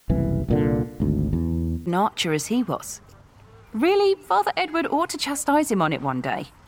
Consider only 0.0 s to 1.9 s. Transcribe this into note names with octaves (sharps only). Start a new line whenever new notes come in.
F#1 C2 E3
C2 A#2 D3
G#1 D2
E2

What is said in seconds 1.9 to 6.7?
an archer as he was. Really, Father Edward ought to chastise him on it one day,